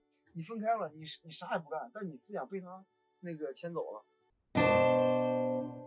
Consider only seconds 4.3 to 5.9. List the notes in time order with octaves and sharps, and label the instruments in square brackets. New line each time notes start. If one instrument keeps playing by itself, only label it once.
[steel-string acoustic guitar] B2 D4 C5